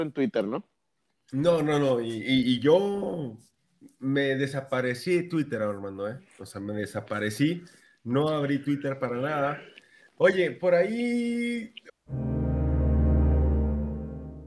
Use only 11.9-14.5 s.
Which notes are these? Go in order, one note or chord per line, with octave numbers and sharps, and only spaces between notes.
D2 C3 D#3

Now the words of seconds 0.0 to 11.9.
en Twitter, ¿no? No, no, no, y, yo me desaparecí de Twitter, Armando, ¿eh? O sea, me desaparecí, no abrí Twitter para nada. Oye, por ahí